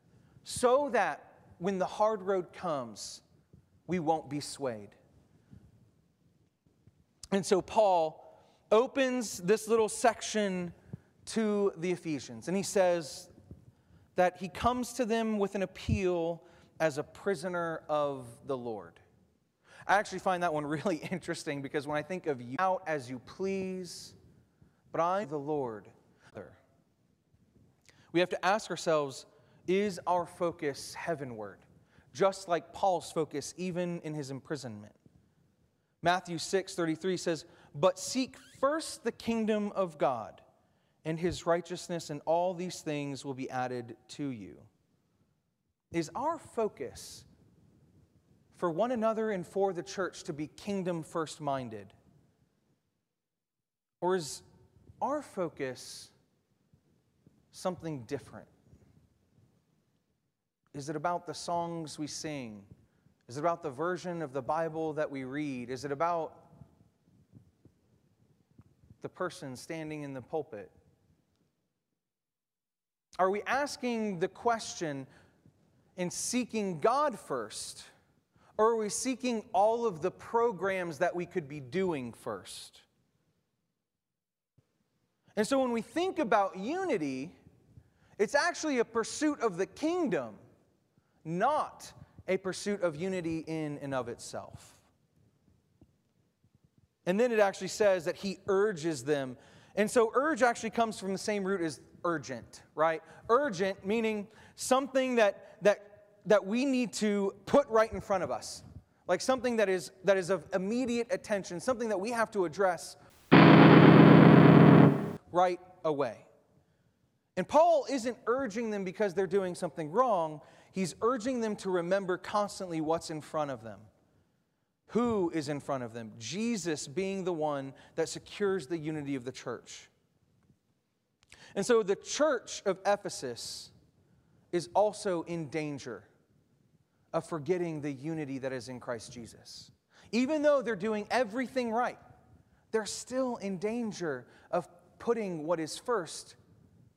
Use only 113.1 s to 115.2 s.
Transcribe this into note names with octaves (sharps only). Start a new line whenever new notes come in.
G#2 C#3 E3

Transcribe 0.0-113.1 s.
so that when the hard road comes, we won't be swayed. And so Paul opens this little section to the Ephesians, and he says that he comes to them with an appeal as a prisoner of the Lord. I actually find that one really interesting because when I think of you out as you please, but I'm the Lord. We have to ask ourselves is our focus heavenward? Just like Paul's focus, even in his imprisonment. Matthew 6 33 says, But seek first the kingdom of God and his righteousness, and all these things will be added to you. Is our focus for one another and for the church to be kingdom first minded? Or is our focus something different? Is it about the songs we sing? Is it about the version of the Bible that we read? Is it about the person standing in the pulpit? Are we asking the question in seeking God first? Or are we seeking all of the programs that we could be doing first? And so when we think about unity, it's actually a pursuit of the kingdom, not a pursuit of unity in and of itself. And then it actually says that he urges them. And so, urge actually comes from the same root as urgent, right? Urgent meaning something that, that, that we need to put right in front of us, like something that is, that is of immediate attention, something that we have to address